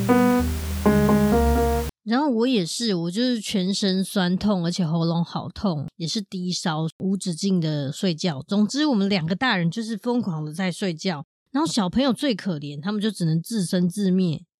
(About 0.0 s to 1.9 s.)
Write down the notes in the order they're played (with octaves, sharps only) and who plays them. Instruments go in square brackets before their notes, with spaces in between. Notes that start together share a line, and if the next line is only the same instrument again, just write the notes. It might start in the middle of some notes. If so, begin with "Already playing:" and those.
Already playing: [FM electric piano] A#2 G3
[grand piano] B3
[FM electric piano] D#2
[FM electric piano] D3 [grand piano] G#3
[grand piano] G#3
[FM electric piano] C#2 [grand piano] A#3
[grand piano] A#3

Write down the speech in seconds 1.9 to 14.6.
然后我也是，我就是全身酸痛，而且喉咙好痛，也是低烧，无止境的睡觉。总之，我们两个大人就是疯狂的在睡觉。然后小朋友最可怜，他们就只能自生自灭。